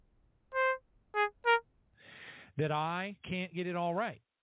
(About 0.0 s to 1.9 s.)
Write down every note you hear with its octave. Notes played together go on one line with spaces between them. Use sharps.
C5
G#4
A#4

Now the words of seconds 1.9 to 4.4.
that I can't get it all right.